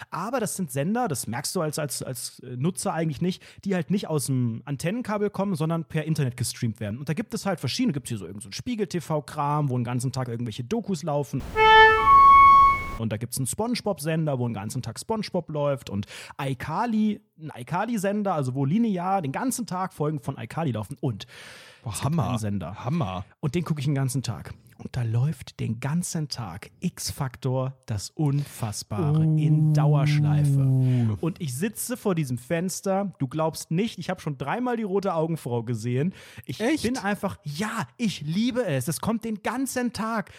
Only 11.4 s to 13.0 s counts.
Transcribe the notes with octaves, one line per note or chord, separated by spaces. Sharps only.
A4
C#6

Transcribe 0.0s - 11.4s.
Aber das sind Sender, das merkst du als, als, als Nutzer eigentlich nicht, die halt nicht aus dem Antennenkabel kommen, sondern per Internet gestreamt werden. Und da gibt es halt verschiedene, gibt es hier so irgendein so Spiegel-TV-Kram, wo den ganzen Tag irgendwelche Dokus laufen.